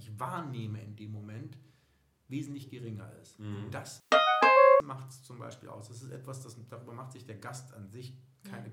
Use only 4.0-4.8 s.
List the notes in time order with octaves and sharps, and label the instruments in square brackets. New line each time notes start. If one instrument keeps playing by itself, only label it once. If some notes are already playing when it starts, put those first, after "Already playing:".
[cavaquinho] D#5 [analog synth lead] F5
[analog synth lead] F#5
[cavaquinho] C5 [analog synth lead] G#5
[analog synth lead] C#5